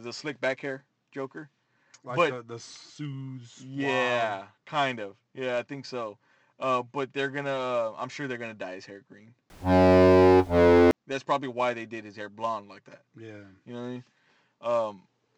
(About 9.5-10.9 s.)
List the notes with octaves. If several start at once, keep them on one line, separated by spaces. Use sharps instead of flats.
F#2
F2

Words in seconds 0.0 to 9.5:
Is a slick back hair Joker? Like But- the, the Sue's. Yeah, kind of. Yeah, I think so. Uh, but they're gonna. Uh, I'm sure they're gonna dye his hair green.